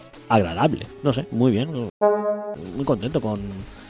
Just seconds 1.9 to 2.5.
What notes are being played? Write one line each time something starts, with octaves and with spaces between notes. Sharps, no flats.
G#3